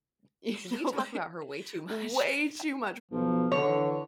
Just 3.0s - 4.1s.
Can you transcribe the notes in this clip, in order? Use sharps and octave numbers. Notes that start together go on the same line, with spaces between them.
B1 F3
D3 C#5
E3